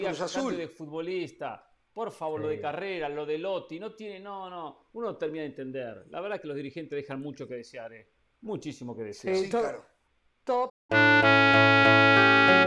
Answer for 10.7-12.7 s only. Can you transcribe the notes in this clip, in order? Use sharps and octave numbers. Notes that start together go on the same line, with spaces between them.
A2 D4
A2 C#4
A2
A2
G4
F#3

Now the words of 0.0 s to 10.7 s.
Cruz Azul. de futbolista. Por favor, lo de carrera, lo de Lotti, no tiene, no, no, uno termina de entender. La verdad es que los dirigentes dejan mucho que desear, eh. muchísimo que desear. Sí, todo, todo,